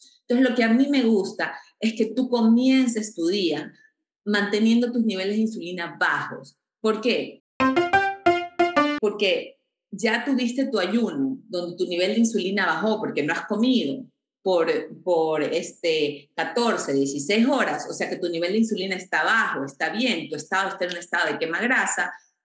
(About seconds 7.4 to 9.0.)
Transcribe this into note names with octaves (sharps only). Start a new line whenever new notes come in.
C4 C5
F4 F5
G4 G5
F4 F5
F4 F5
D4 D5